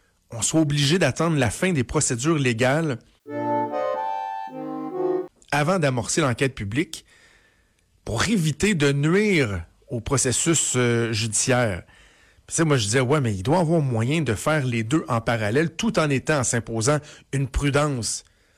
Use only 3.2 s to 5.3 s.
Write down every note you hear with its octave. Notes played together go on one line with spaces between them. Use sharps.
A#2 D4 A4
C5 D5 D#5 F#5
G5 A5
D#3 C4
D#3 F3 F#4